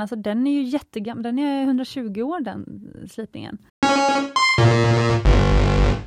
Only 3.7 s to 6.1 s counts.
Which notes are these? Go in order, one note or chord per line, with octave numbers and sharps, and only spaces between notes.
C#4
C6
A#2
G1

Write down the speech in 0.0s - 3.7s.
Alltså den är ju jättegammal, den är 120 år den slipningen.